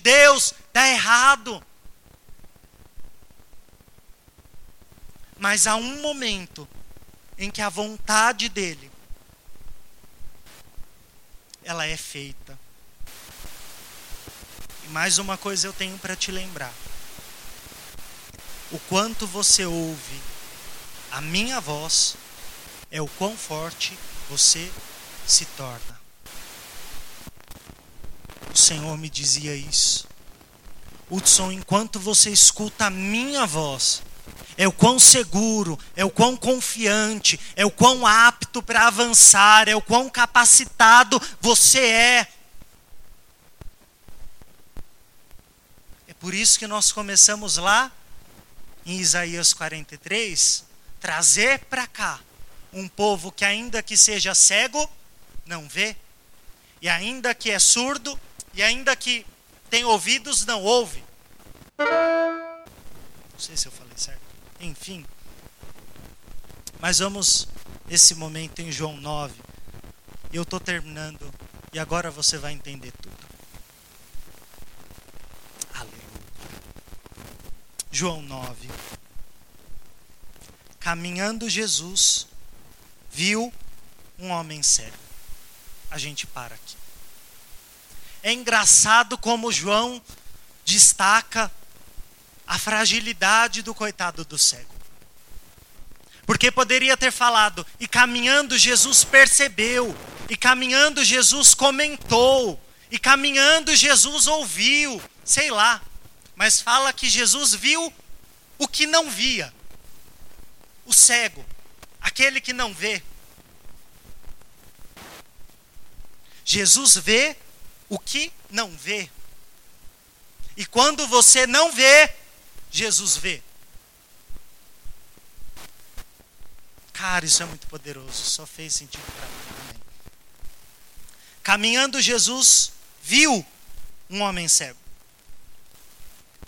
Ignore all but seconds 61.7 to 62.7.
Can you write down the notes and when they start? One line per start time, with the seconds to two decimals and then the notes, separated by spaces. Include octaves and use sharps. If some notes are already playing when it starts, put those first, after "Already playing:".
61.80 D4
61.85 A#4
61.90 E4